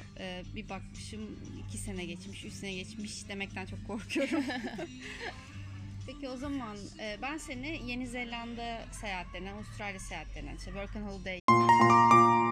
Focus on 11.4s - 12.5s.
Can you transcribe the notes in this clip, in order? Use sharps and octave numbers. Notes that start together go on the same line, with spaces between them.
A#2 C6
A#5
A#2 C6
D6
A#2 D6